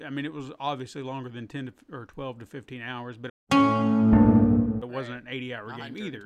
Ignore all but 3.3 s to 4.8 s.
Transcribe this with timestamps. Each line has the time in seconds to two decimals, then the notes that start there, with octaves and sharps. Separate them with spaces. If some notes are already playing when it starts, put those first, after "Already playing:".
3.51 A2 C#4
4.13 B1 G2 A#3 D4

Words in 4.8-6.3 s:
it wasn't an eighty-hour game either.